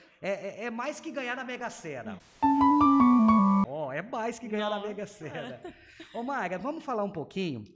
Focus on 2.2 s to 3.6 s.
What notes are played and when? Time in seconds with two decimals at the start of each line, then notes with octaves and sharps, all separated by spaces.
2.43 C#4 A5
2.57 C#4 B5
2.70 D4
2.81 D6
2.85 C#4
3.00 B3 C#6
3.19 A3
3.28 C#6
3.39 G3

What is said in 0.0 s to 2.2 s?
é, é, é, mais que ganhar na Mega Sena.